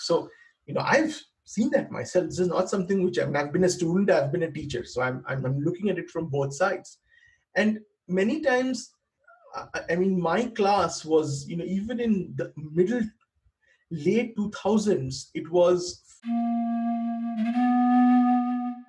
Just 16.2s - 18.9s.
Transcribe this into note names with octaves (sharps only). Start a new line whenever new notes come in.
A#3
A3
A#3
B3